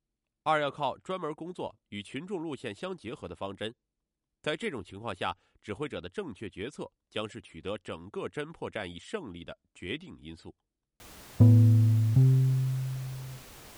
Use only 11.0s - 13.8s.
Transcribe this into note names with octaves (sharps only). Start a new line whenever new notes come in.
A2 B3
C3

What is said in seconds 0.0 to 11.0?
二要靠专门工作与群众路线相结合的方针，在这种情况下，指挥者的正确决策将是取得整个侦破战役胜利的决定因素。